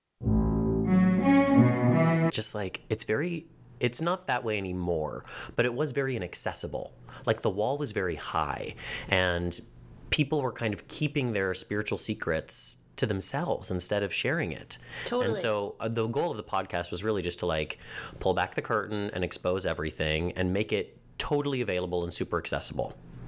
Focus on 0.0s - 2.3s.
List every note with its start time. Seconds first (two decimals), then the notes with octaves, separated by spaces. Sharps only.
0.24 A1
0.89 F#3
1.21 C#4
1.55 B2
1.92 E3